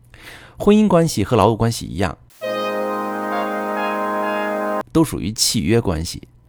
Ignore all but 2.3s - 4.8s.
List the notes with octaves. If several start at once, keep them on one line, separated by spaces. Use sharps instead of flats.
A#2 G#3 C4 D#4 C5 D#5
C#5 F5
F5 G#5
F5 G#5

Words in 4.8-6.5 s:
都属于契约关系，